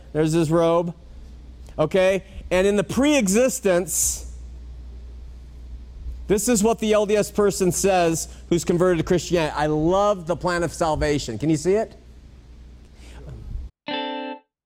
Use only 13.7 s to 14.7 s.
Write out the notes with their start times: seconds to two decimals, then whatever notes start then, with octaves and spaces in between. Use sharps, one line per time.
13.88 D4
13.91 C4
13.93 A4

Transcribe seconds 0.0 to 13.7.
There's his robe. Okay, and in the pre-existence, this is what the LDS person says who's converted to Christianity. I love the plan of salvation. Can you see it?